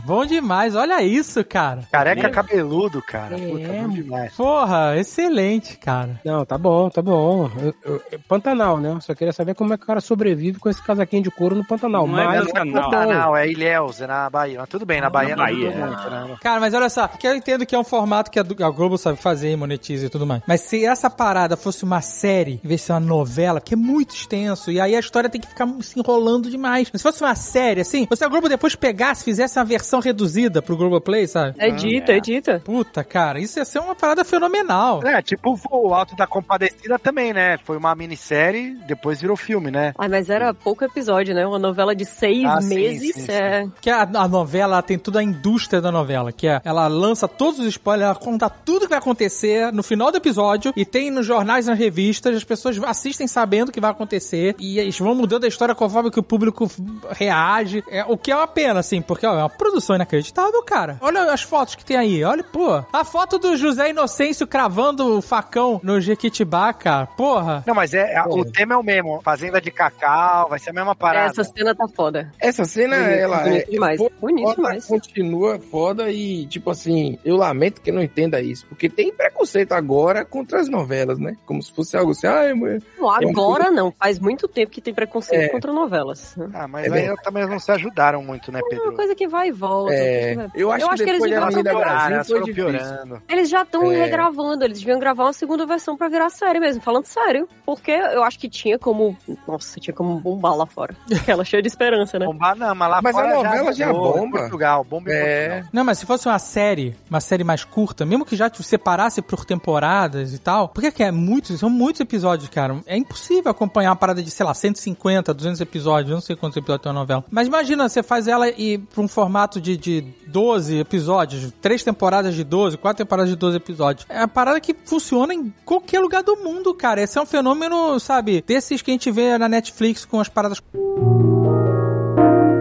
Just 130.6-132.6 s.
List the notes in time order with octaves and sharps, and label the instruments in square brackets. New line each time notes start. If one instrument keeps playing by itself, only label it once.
[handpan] G4
A#2 F3 F#4
E4 G4
G#4 A#4 D#5
C#5
[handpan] C#4 A#4 [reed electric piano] D#4 F4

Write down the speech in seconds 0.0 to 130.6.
Bom demais. Olha isso, cara. Careca cabeludo, cara. É, Puta, bom demais. Porra, excelente, cara. Não, tá bom, tá bom. Eu- eu- eu- Pantanal, né? Só queria saber como é que o cara sobrevive com esse casaquinho de couro no Pantanal. Não é mas Pantanal. tá bom. Não, é Ilhéus, é na Bahia. Mas tudo bem, na Bahia não Bahia, mudou é. muito, né? Cara, mas olha só, que eu entendo que é um formato que a, a Globo sabe fazer, monetiza e tudo mais. Mas se essa parada fosse uma série, em vez de ser uma novela, porque é muito extenso, e aí a história tem que ficar se enrolando demais. Mas se fosse uma série, assim, se a Globo depois pegasse, fizesse uma versão reduzida pro Globoplay, sabe? Edita, edita. Puta, cara, isso ia ser uma parada fenomenal. É, tipo o Alto da Compadecida também, né? Foi uma minissérie, depois virou filme, né? Ai, mas era pouco episódio, né? Uma novela de seis Ah, sim, meses. sim, sim. é... Que a, a novela ela tem tudo a indústria da novela, que é ela lança todos os spoilers, ela conta tudo que vai acontecer no final do episódio e tem nos jornais, nas revistas, as pessoas assistem sabendo o que vai acontecer e eles vão mudando a história conforme que o público reage. É, o que é uma pena, assim, porque ó, é uma produção inacreditável, cara. Olha as fotos que tem aí, olha, pô. A foto do José Inocêncio cravando o facão no Jequitibá, cara. Porra. Não, mas é, o tema é o mesmo. Fazenda de cacau, vai ser a mesma parada. Essa cena tá foda. Essa cena, ela é, Bonito demais. foda, Bonito demais. continua foda e, tipo assim, eu lamento que não entenda isso, porque tem preconceito agora contra as novelas, né? Como se fosse algo assim, ah, mulher. Não, agora não. Faz muito tempo que tem preconceito É. contra novelas. né? Ah, mas É aí também não se ajudaram muito, né, É uma Pedro? coisa que vai e volta. É, eu acho Eu que acho que eles Avenida acabar, Brasil Piorando. Eles já estão É. regravando, eles deviam gravar uma segunda versão pra virar série mesmo, falando sério. Porque eu acho que tinha como. Nossa, tinha como bombar lá fora. Aquela cheia de esperança, né? Bombar não, mas lá Mas a fora novela já bombou, bomba. em Portugal, bomba em É. Portugal. Não, mas se fosse uma série, uma série mais curta, mesmo que já te separasse por temporadas e tal, porque que é muitos, são muitos episódios, cara. É impossível acompanhar uma parada de, sei lá, 150, 200 episódios, não sei quantos episódios tem uma novela. Mas imagina, você faz ela e pra um formato de, de 12 episódios, três temporadas de 12, quatro temporadas de 12 episódios. É parada que funciona em qualquer lugar do mundo, cara. Esse é um fenômeno, sabe, desses que a gente vê na Netflix com as paradas